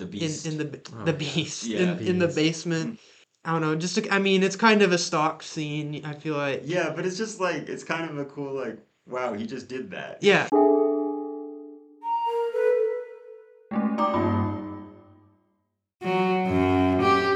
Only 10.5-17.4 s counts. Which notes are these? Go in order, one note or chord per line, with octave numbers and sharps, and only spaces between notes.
D4 G#4 A4 E5 G5
A#5
A#4
A4 B4
G#3 A3 C#4
D#4 D5 G5 A#5 D6
G2 G3 A#3 F4
F#3
F#2
G4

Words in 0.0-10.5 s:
the beast. in in the Oh, the yeah. beast Yeah. in, in the Beast. basement. I don't know, just to, I mean, it's kind of a stock scene. I feel like yeah, but it's just like it's kind of a cool like wow, he just did that. yeah,